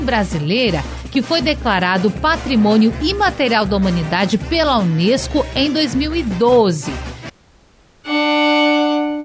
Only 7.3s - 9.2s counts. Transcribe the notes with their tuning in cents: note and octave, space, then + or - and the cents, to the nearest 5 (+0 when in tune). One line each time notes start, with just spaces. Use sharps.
D4 +20 F#5 +0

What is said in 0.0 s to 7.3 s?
brasileira que foi declarado Patrimônio Imaterial da Humanidade pela Unesco em 2012.